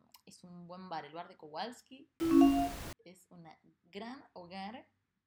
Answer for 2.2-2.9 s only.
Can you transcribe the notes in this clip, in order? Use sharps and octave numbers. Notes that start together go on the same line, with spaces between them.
E4
C#4
F5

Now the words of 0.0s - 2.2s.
es un buen bar, el bar de Kowalski.